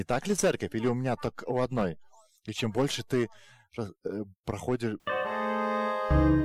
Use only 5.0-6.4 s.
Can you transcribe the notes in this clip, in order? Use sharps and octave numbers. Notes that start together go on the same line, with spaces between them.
F#4 C5 D5 D#5
A3 G#4 A4 C5 D#5
C#2 E3 D#4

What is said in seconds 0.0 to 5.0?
так ли церковь? Или у меня так у одной? И чем больше ты Э, проходишь,